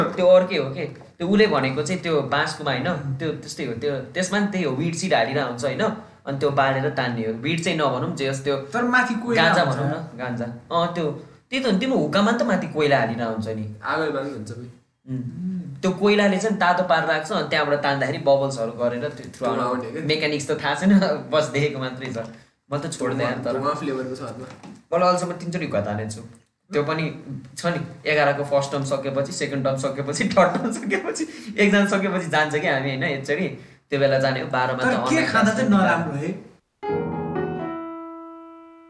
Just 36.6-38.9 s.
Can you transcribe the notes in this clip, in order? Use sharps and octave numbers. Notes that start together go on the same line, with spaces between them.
G#4
F#1 E2 D#3 G#3 A#4
G#4
F#4
E4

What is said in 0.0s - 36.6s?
त्यो अर्कै हो कि? त्यो उसले भनेको चाहिँ त्यो बाँसकोमा होइन? त्यो त्यस्तै हो। त्यो त्यसमा नि त्यही हो। विड सिड हालिरहेको हुन्छ होइन? अनि त्यो बालेर तान्ने हो। विड चाहिँ नभनौँ जे त्यो तर माथि गाँजा। भनौँ न। गाँजा। अँ त्यो त्यही त तिम्रो हुक्कामा नि त माथि कोइला हालिरहेको हुन्छ नि। आगो हुन्छ। त्यो कोइलाले चाहिँ तातो पारेर राख्छ। अनि त्यहाँबाट तान्दाखेरि बबल्सहरू गरेर त्यो थ्रु? मेकानिक्स त थाहा छैन। बस देखेको मात्रै छ। मैले त छोड्दैन तर फ्लेभरको छ हातमा मैले अहिलेसम्म तिनचोटि हुक्का तानेको छु त्यो पनि छ नि एघारको फर्स्ट टर्म सकेपछि सेकेन्ड टर्म सकेपछि थर्ड टर्म सकेपछि एकजना सकेपछि जान्छ कि हामी होइन एकचोटि त्यो बेला जाने हो बाह्रमा के खाँदा चाहिँ नराम्रो है?